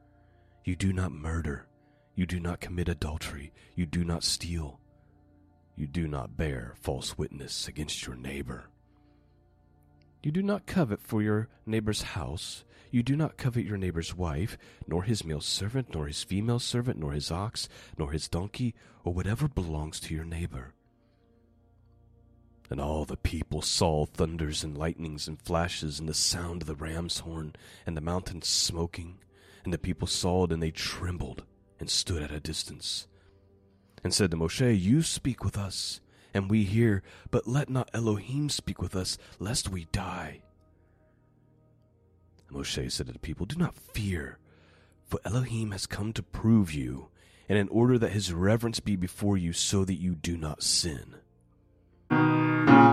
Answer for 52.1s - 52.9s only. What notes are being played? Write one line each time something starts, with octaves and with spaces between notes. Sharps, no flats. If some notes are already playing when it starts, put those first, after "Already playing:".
Already playing: B2 D#3
A#2 C#3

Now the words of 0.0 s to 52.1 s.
You do not murder, you do not commit adultery, you do not steal, you do not bear false witness against your neighbor. You do not covet for your neighbor's house. You do not covet your neighbor's wife, nor his male servant, nor his female servant, nor his ox, nor his donkey, or whatever belongs to your neighbor. And all the people saw thunders and lightnings and flashes and the sound of the ram's horn and the mountain smoking. And the people saw it and they trembled and stood at a distance. And said to Moshe, You speak with us and we hear, but let not Elohim speak with us, lest we die. Moshe said to the people, Do not fear, for Elohim has come to prove you, and in order that his reverence be before you, so that you do not sin.